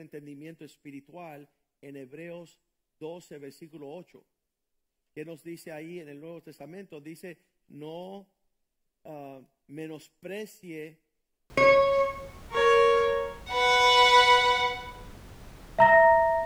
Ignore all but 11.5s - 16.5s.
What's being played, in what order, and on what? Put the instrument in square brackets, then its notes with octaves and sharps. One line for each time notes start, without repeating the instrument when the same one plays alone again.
[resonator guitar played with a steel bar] C#5
[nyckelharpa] A#4 C#5
[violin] B4 F#5
[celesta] E5 A#5 A#6